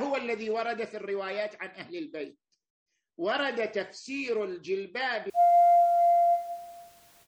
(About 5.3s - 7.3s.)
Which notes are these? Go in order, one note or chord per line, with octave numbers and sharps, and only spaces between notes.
F5